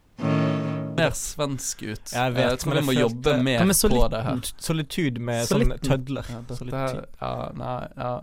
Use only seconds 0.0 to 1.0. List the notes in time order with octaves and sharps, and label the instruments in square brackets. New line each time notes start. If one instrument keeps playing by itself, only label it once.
[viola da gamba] A2 D#3 C#4